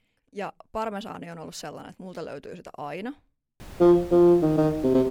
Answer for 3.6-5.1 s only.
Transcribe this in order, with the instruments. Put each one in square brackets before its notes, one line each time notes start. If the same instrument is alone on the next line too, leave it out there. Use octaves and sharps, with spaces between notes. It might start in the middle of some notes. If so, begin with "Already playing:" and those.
[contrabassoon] F3
F3
D#3
D#3
C3
C3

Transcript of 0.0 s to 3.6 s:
Ja parmesaani on ollut sellainen, että multa löytyy sitä aina.